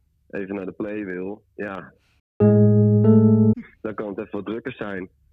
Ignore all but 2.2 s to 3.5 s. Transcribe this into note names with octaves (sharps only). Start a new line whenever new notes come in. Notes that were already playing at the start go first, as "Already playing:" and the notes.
A2 G#3 G#4
A3 A4